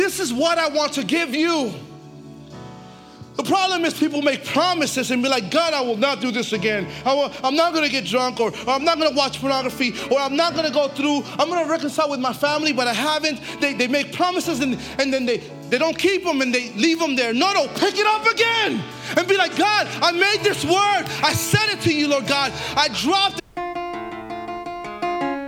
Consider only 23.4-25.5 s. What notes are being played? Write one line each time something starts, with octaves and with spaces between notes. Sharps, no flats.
F4
F4
A2
A2
F4
F4
F4
G#3
F4
C#4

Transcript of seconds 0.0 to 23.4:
this is what I want to give you. The problem is people make promises and be like, God, I will not do this again. I am not gonna get drunk, or, or, I'm not gonna watch pornography, or I'm not gonna go through, I'm gonna reconcile with my family, but I haven't. They, they make promises and, and then they, they don't keep them and they leave them there. No, no, pick it up again and be like, God, I made this word. I said it to you, Lord God. I dropped